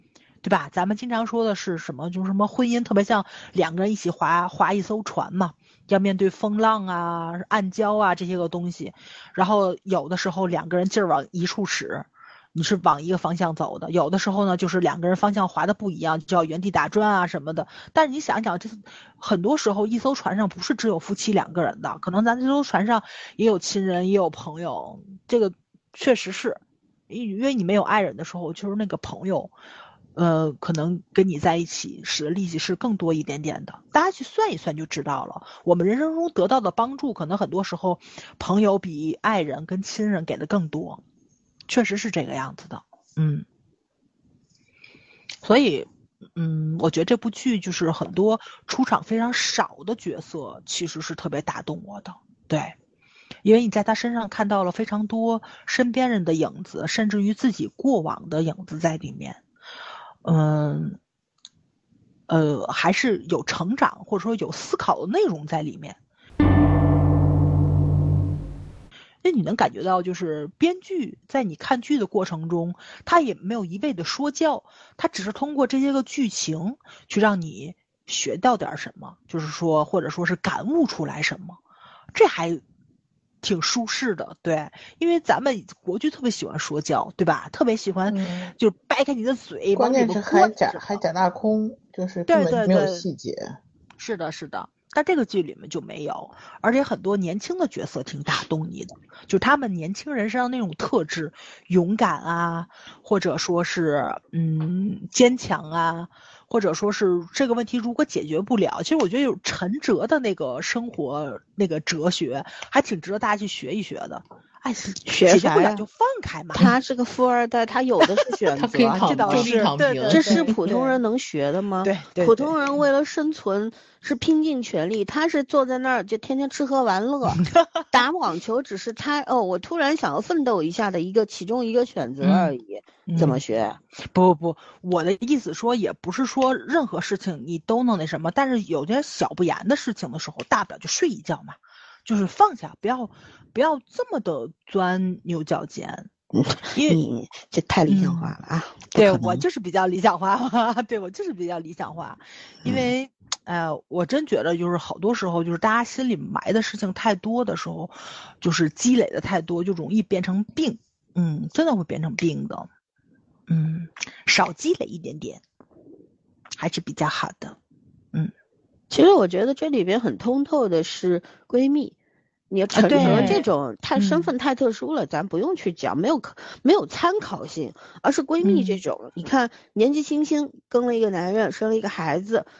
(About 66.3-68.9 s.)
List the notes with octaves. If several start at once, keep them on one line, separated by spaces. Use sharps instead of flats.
G1 F#2 D4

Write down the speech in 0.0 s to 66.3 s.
对吧？咱们经常说的是什么？就是什么婚姻特别像两个人一起划划一艘船嘛，要面对风浪啊、暗礁啊这些个东西。然后有的时候两个人劲儿往一处使，你是往一个方向走的；有的时候呢，就是两个人方向划的不一样，就要原地打转啊什么的。但是你想想，这很多时候一艘船上不是只有夫妻两个人的，可能咱这艘船上也有亲人，也有朋友。这个确实是，因为你没有爱人的时候，就是那个朋友。呃，可能跟你在一起使的力气是更多一点点的。大家去算一算就知道了。我们人生中得到的帮助，可能很多时候朋友比爱人跟亲人给的更多，确实是这个样子的。嗯，所以，嗯，我觉得这部剧就是很多出场非常少的角色，其实是特别打动我的。对，因为你在他身上看到了非常多身边人的影子，甚至于自己过往的影子在里面。嗯，呃，还是有成长或者说有思考的内容在里面。